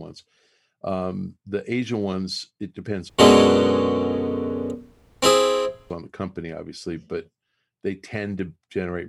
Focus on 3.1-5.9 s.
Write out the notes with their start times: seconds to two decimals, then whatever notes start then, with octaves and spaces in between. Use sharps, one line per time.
3.19 F#2 B2 D3 F#3 G#3
5.23 C4 E4 G#4